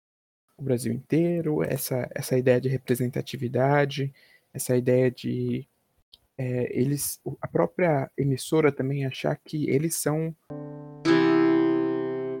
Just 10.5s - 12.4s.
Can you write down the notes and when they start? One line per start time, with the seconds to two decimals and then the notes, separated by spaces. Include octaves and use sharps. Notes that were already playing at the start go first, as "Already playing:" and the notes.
Already playing: D3 C4
11.05 C3 E3 B3 E4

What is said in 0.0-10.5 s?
o Brasil inteiro, essa, essa ideia de representatividade, essa ideia de é, eles, a própria emissora também achar que eles são